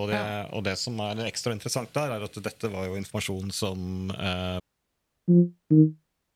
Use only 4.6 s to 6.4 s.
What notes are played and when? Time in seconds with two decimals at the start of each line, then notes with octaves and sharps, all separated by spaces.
5.28 F3
5.70 D#3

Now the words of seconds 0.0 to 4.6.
Og det, og det som er ekstra interessant der, er at dette var jo informasjon som eh,